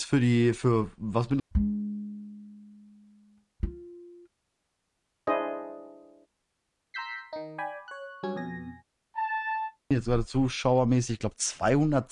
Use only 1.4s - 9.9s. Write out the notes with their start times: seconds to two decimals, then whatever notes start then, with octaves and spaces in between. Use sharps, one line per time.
1.55 G#3 D4
3.63 F4
5.27 D4 E4 G#4 C5 D#5
6.94 A#5 C6 E6 G6 B6 C7
7.33 D#3 D#4
7.58 D5 G5 G#5 B5
7.88 C#5 F#6
8.23 G2 F#3 C#4 G#6
8.36 F2 B2 G#5 A#6
9.16 A5